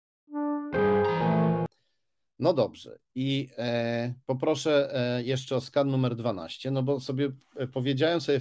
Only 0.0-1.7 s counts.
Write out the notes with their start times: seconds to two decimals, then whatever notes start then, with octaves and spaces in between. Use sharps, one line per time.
0.30 D4
0.74 E2 G2 G#4 C5 G5
1.05 E3 A#5
1.20 A#1 A3 G#5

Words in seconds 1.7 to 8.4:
No dobrze. I e, poproszę e, jeszcze o skan numer 12, no bo sobie e, powiedziałem sobie